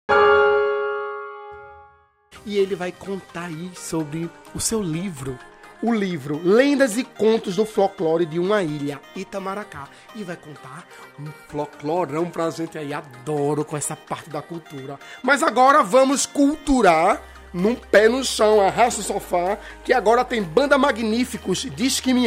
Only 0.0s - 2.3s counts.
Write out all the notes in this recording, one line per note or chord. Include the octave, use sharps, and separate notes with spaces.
G#4 C#5 G#5 C#6 D6 F6